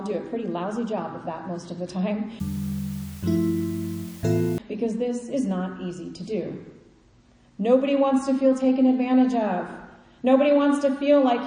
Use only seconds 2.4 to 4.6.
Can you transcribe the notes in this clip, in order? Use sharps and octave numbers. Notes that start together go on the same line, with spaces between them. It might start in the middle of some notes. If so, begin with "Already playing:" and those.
Already playing: E2 D3 G3
G2 F3 A3 E4
A2 E3 B3 F4 A4